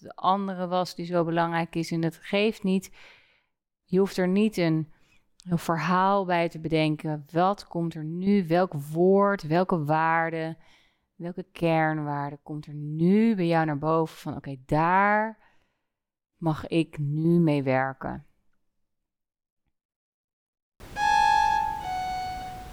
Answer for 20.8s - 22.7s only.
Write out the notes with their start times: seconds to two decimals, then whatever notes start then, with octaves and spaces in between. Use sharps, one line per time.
20.97 G#5 A5
21.80 F#5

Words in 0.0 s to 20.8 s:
de andere was die zo belangrijk is en het geeft niet. Je hoeft er niet een een verhaal bij te bedenken. Wat komt er nu? Welk woord, welke waarde, welke kernwaarde komt er nu bij jou naar boven? Van oké, daar mag ik nu mee werken.